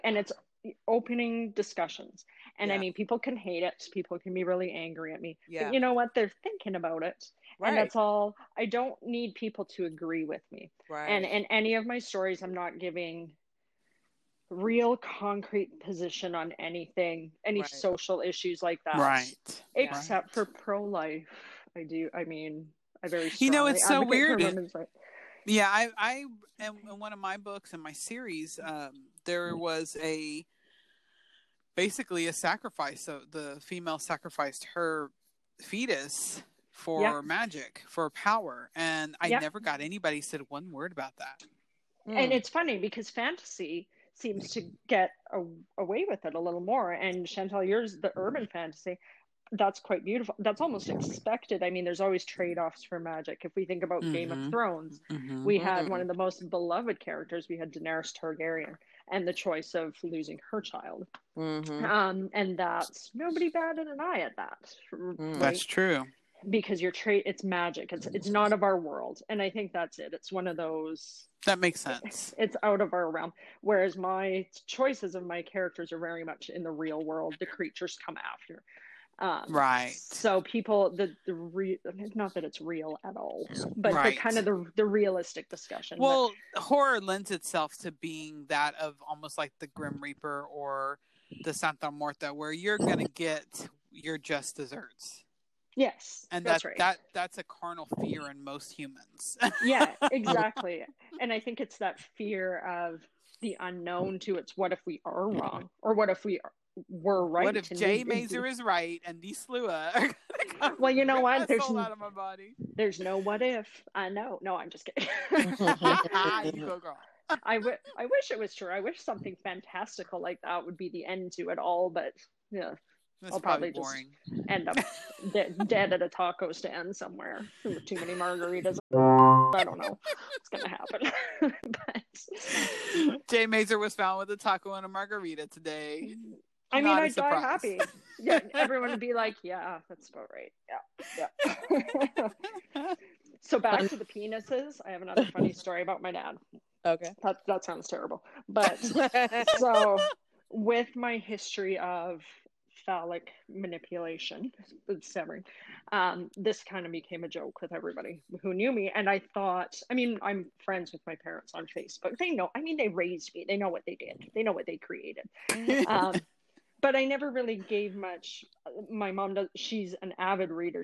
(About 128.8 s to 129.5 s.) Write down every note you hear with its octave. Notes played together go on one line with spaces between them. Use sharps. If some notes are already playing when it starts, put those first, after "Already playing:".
C3 C5
C6